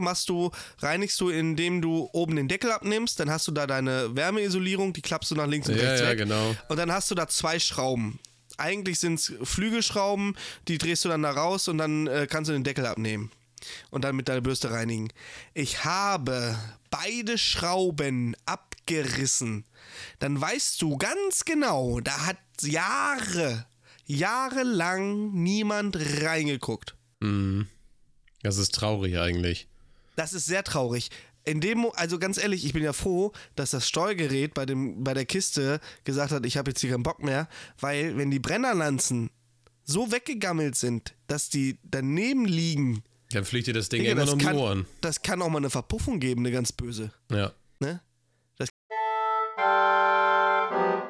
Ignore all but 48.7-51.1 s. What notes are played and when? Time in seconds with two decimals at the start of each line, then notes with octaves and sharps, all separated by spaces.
48.91 A4 E5
49.58 G3 A4 F5 G5 C6
50.70 F3 F#3 G#3 B3 G4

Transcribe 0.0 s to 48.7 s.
machst du, reinigst du, indem du oben den Deckel abnimmst, dann hast du da deine Wärmeisolierung, die klappst du nach links und Ja, rechts ja, weg. genau. Und dann hast du da zwei Schrauben. Eigentlich sind es Flügelschrauben, die drehst du dann da raus und dann äh, kannst du den Deckel abnehmen. Und dann mit deiner Bürste reinigen. Ich habe beide Schrauben abgerissen. Dann weißt du ganz genau, da hat Jahre, jahrelang niemand reingeguckt. Das ist traurig eigentlich. Das ist sehr traurig. In dem, also ganz ehrlich, ich bin ja froh, dass das Steuergerät bei, dem, bei der Kiste gesagt hat, ich habe jetzt hier keinen Bock mehr, weil wenn die Brennerlanzen so weggegammelt sind, dass die daneben liegen, Dann fliegt dir das Ding Digga, irgendwann das, um die kann, Ohren. das kann auch mal eine Verpuffung geben, eine ganz böse. Ja. Ne? Das